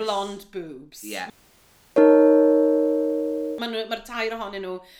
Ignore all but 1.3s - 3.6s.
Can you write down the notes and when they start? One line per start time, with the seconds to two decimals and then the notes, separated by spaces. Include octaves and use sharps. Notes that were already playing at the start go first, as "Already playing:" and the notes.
1.96 D#4 A#4 C#5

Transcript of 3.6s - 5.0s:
Mae'r ma tair ohonyn nhw